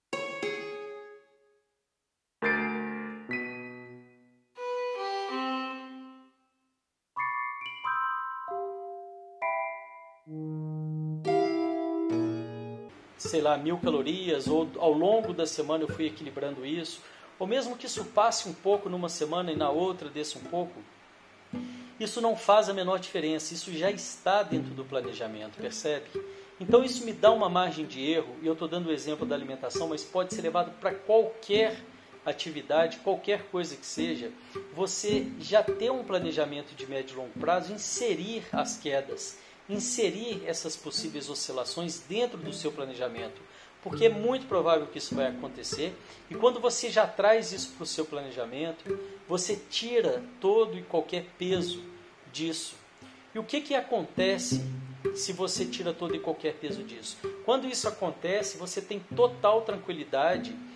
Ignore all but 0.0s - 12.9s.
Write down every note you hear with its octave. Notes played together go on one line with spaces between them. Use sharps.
C#5
G#4
D2 A#4 G6 A6 C7 D7
B2 B6 D#7
B4
G4
C4
B5 C#6 D6 A6 C7 C#7
D7 F#7
B5 C6 D#6 E6 G6
G4 F5
E5 G5 B5 B6 C7 D7
D#3
E4 G4 F5
A#2 G#4